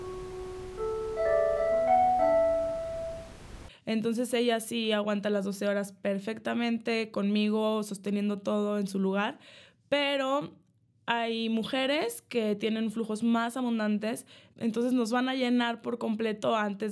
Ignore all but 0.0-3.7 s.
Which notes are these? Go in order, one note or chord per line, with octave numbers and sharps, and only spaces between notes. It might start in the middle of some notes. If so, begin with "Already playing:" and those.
Already playing: F#4
F#4
A4
E5
G#4 D5
E5
B3
F#5
D4 E5